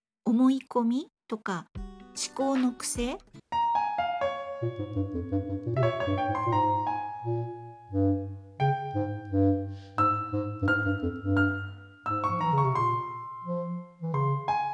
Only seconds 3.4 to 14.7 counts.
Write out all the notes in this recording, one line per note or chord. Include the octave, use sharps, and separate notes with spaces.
A#5
G#5
F5
C#5
A#2
G#2
G2
F2
G2
G2
A#2
C3 E5
A#2 C#5
C#5
G2
G5
G#2
C6
A#2
G#2 A#5
G#5
A#2
G2
C#3 G5
G#2
G2
G#2 E6
G#2
G2
G#2 F6
G2
F2
G2
F6
G#2 E6
C#6
F3
E3 A#5
C#3
C#6
C3
A#2 C6
F3
E3
C#3 C6
G#5